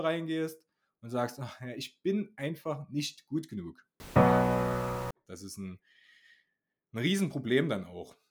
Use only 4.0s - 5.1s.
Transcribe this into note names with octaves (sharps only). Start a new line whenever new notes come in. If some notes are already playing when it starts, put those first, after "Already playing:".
B1 B2 F#3 B3